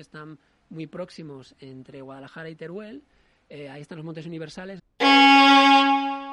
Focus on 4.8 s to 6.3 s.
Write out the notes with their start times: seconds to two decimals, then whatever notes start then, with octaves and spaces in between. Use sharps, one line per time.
5.01 C#4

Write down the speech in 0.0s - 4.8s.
están muy próximos entre Guadalajara y Teruel. Eh, ahí están los Montes Universales.